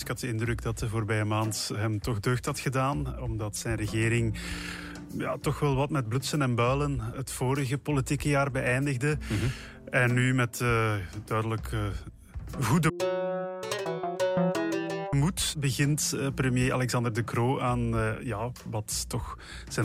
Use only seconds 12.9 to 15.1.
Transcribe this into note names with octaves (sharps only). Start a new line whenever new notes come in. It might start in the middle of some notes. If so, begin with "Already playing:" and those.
Already playing: F3
F#3
A3
G#3
G3
E3 F#3
F3
F#3
F3
E3 G#3
G3
G3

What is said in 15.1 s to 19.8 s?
moed begint uh, premier Alexander De Croo aan uh, ja, wat toch zijn